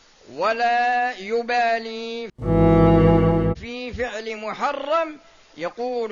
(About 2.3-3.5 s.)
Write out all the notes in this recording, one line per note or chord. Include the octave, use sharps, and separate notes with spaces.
G#1 E3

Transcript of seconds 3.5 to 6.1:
في فعل محرم. يقول